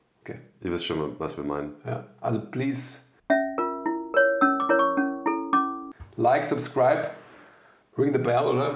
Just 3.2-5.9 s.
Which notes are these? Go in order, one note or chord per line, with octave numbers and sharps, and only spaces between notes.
C#4 E5
F4 A#4
E4
A#4 C#5
C#4 E6
D6
E4 A#4 C#5
C#6
C#4
E4 A4
C#4 D6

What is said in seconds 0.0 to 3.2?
Okay. Ihr wisst schon, was wir meinen. Ja. Also please